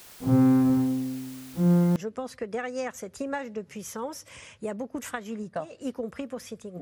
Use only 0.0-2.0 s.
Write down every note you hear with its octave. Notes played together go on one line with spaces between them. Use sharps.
C3
F3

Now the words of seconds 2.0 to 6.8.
Je pense que derrière cette image de puissance, il y a beaucoup de fragilité, y compris pour Sitting.